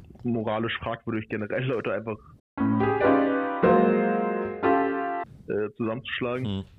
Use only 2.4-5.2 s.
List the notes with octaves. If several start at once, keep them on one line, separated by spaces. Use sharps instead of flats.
A2 C#4
G4 G#4
C#4 D#4 F4 G4 B4 D5
F#3 G#3 A#3 F4 C5
C#4 F4 G4 A4